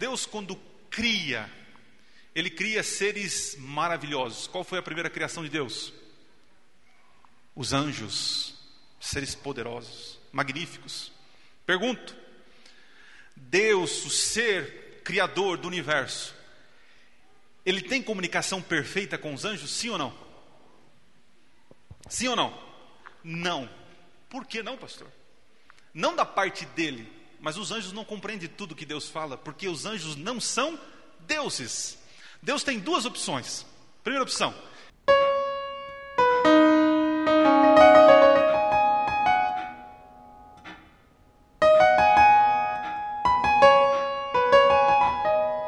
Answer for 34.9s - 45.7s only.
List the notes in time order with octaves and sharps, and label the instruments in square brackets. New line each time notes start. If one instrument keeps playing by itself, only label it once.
[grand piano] C#5
B4
D#4
D#4
C#4
D#5
D#5
F#5
D#5
C#5
C#5
D#5
G#5
G#5
G#5
F#5
D#5
F#5
G#5
G#5
B5
G#5
C#5
B4
C#5
G#5
G#5
B5
G#5
D#5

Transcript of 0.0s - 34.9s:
Deus, quando cria, Ele cria seres maravilhosos. Qual foi a primeira criação de Deus? Os anjos, seres poderosos, magníficos. Pergunto: Deus, o ser criador do universo, ele tem comunicação perfeita com os anjos? Sim ou não? Sim ou não? Não. Por que não, pastor? Não da parte dele, mas os anjos não compreendem tudo que Deus fala, porque os anjos não são deuses. Deus tem duas opções. Primeira opção,